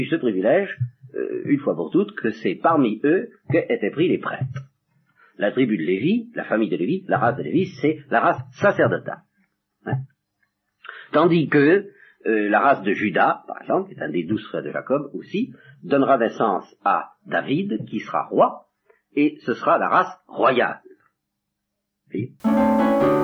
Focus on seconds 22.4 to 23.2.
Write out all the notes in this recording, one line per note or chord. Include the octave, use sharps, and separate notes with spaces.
A3 C#4 D4
C4
C#4 E4 B4 G#5 C#6
D3 D4 F#4 G4 D#6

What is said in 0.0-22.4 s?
ce privilège, euh, une fois pour toutes, que c'est parmi eux qu'étaient pris les prêtres. La tribu de Lévi, la famille de Lévi, la race de Lévi, c'est la race sacerdotale. Hein? Tandis que euh, la race de Judas, par exemple, qui est un des douze frères de Jacob aussi, donnera naissance à David, qui sera roi, et ce sera la race royale.